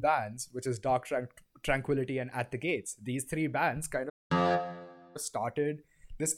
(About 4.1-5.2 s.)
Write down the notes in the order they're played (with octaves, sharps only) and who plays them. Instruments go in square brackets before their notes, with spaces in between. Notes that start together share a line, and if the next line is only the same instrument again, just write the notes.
[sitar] F2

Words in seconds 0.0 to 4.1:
bands, which is Dark Tranq- Tranquillity and At the Gates, these three bands kind